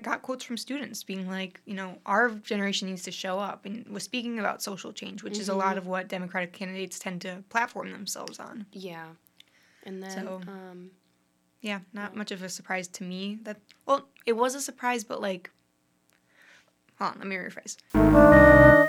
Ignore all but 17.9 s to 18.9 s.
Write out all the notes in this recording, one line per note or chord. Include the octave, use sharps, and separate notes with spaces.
G#1 D#3 A3
A3 D4
C2 D#5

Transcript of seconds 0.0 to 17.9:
got quotes from students being like, you know, our generation needs to show up and was speaking about social change, which is a lot Mhm. of what Democratic candidates tend to platform themselves on. Yeah. And then, So- um, Yeah, not much of a surprise to me. That well, it was a surprise, but like, hold on, let me rephrase.